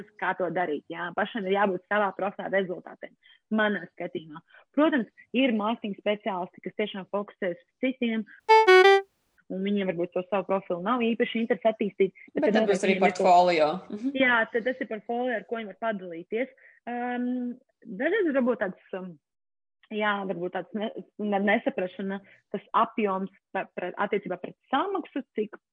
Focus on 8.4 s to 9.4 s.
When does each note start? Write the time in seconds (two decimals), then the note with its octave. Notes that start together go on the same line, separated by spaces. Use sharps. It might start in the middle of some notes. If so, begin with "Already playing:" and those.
8.49 A4
8.68 F#4
8.84 G4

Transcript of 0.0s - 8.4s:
Tas, kā to darīt. Jā. Pašam ir jābūt savā profilā rezultātiem. Manā skatījumā. Protams, ir mārketinga speciālisti, kas tiešām fokusēs uz citiem,